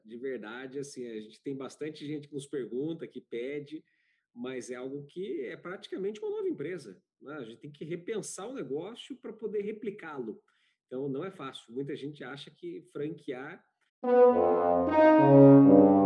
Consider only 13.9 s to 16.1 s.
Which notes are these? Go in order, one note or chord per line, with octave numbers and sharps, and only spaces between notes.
B3
F2
D#4
C#3
G2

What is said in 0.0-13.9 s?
De verdade, assim, a gente tem bastante gente que nos pergunta, que pede, mas é algo que é praticamente uma nova empresa. Né? A gente tem que repensar o negócio para poder replicá-lo. Então, não é fácil. Muita gente acha que franquear